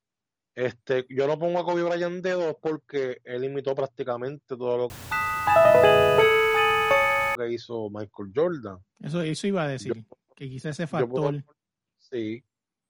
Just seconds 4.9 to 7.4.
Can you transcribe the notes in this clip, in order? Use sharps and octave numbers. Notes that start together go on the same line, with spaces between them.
A5 D#6 F#6 B6 E7
G#5 B5 D#6 A6 E7
E5
D#5
B4
G#4 D#6 G#6 D#7 F#7
A4 A5 E6 G#6 C#7 F#7
G#5 D#6 A6 D#7 F#7
C#5 A5 D#6 A6 C#7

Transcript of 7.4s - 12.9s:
que hizo Michael Jordan. Eso, eso iba a decir. que quizá ese puedo- factor. sí.